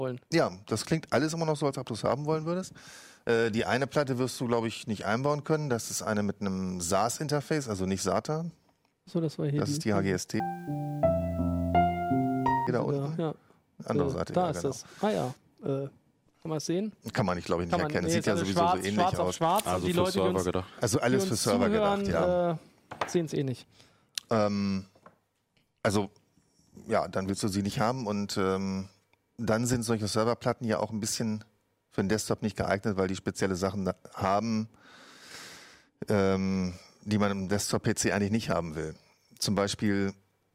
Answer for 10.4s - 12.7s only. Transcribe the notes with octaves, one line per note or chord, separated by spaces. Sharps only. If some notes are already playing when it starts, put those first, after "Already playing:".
Already playing: F3 G5
D3
F2 E5
F2
F3 F5
C3
A#5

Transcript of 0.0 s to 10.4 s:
wollen. Ja, das klingt alles immer noch so, als ob du es haben wollen würdest. Äh, die eine Platte wirst du, glaube ich, nicht einbauen können. Das ist eine mit einem SAS-Interface, also nicht SATA. So, das war hier. Das ist die HGST